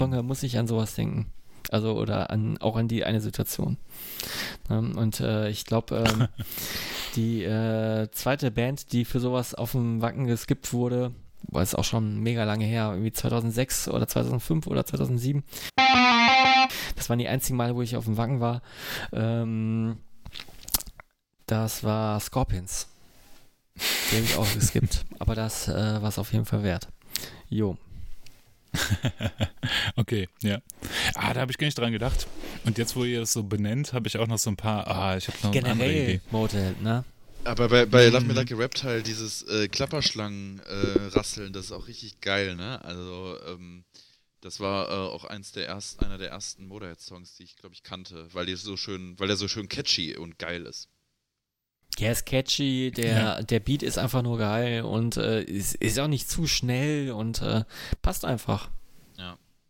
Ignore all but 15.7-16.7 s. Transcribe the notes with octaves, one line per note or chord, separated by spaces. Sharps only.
C4
B3
A#3
C4
C4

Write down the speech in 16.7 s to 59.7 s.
Das waren die einzigen Male, wo ich auf dem Wacken war. Ähm, das war Scorpions. Die habe ich auch geskippt. Aber das äh, war es auf jeden Fall wert. Jo. okay, ja. Ah, da habe ich gar nicht dran gedacht. Und jetzt, wo ihr es so benennt, habe ich auch noch so ein paar. Ah, ich habe noch Generell eine andere Idee. Motorhead, ne? Aber bei, bei Love Me Like a Reptile, dieses äh, Klapperschlangen-Rasseln, äh, das ist auch richtig geil, ne? Also, ähm, das war äh, auch eins der ersten, einer der ersten Motorhead-Songs, die ich, glaube ich, kannte, weil der so schön, weil der so schön catchy und geil ist. Der ist catchy, der, ja. der Beat ist einfach nur geil und äh, ist, ist auch nicht zu schnell und äh, passt einfach. Ja.